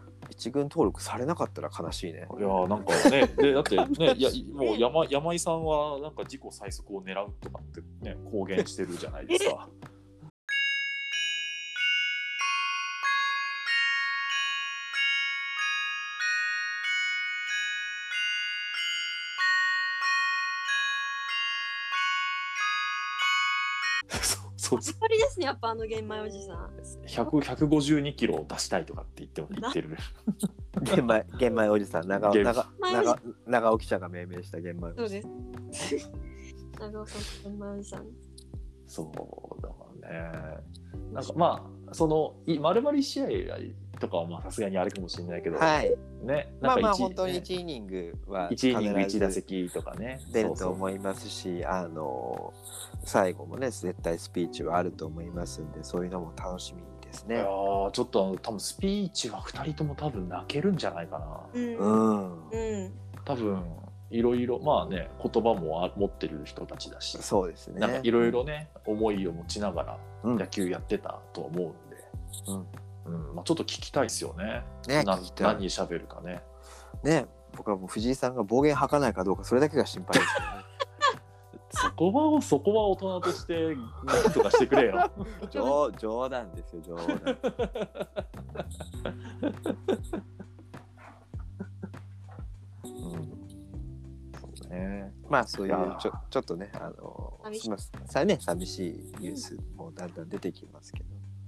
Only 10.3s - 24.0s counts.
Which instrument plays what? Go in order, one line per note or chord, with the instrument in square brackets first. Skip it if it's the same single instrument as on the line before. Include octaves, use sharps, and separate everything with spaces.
[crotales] G#6 C#7 F7
G#6 D#7 F#7
F#6 C#7 F7
C#6 F6 C7 D#7
C#6 G#6 C7
F6 A#6 C#7 F7
G#6 D#7 F#7
F6 G#6 C#7 F7
D#6 G#6 D#7
F#6 A#6 D#7
F#6 C#7 F#7
G#6 D#7 F#7
F#6 C7 F7
F6 C7 F#7
C#6 F#6 A#6
C#6 F6 A#6 D#7
G#6 D#7 F#7
F6 C7 F7
C#6 F#6 C#7 F#7
D#6 G#6 C7 D#7
C#6 F#6 C#7 F#7
F6 A#6 D#7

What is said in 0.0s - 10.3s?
一軍登録されなかったら悲しいね。いやーなんかね、でだってね、 いやもう山山井さんはなんか自己最速を狙うとかってね公言してるじゃないですか。